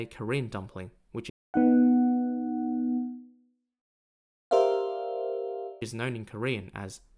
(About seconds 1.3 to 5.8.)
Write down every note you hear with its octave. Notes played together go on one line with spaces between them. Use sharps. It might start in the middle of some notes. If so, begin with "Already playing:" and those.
B3 D#4 F#5
G4 A#4 C5 D5 E5 F5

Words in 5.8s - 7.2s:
is known in Korean as